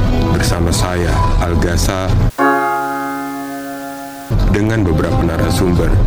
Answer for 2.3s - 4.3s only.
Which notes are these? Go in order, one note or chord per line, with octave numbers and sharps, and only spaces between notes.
C#3 F4 G#4 C#5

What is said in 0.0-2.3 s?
bersama saya Algasa